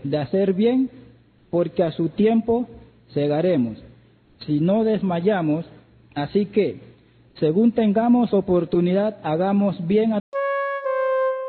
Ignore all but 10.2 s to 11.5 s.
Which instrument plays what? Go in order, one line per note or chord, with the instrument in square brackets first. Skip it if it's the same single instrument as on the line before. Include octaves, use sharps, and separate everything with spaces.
[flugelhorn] C#5
C5